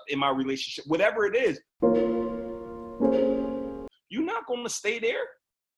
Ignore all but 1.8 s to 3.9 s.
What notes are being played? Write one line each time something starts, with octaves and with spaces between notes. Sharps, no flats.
A#3 F4 A#4 C#5
A#3 C#4 G#4 C5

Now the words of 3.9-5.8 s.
you're not going to stay there.